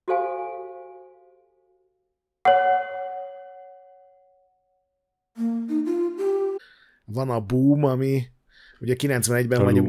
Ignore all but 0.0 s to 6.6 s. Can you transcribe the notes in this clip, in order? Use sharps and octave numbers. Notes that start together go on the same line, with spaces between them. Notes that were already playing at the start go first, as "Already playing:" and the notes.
F#4 G4 A4 C5 F5 G#5
C#5 F#5
A#3
D#4
F4
G4